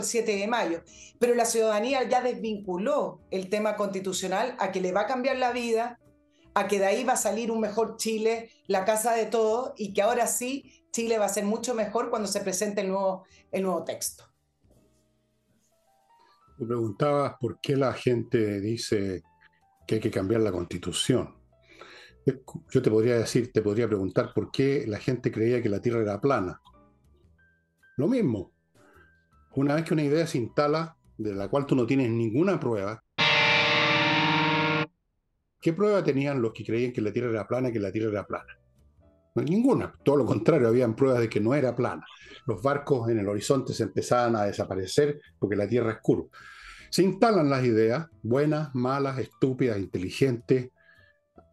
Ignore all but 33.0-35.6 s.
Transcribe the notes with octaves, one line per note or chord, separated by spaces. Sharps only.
D#3 D4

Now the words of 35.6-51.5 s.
¿qué prueba tenían los que creían que la Tierra era plana, que la Tierra era plana? No, ninguna. Todo lo contrario, habían pruebas de que no era plana. Los barcos en el horizonte se empezaban a desaparecer porque la Tierra es curva. Se instalan las ideas, buenas, malas, estúpidas, inteligentes,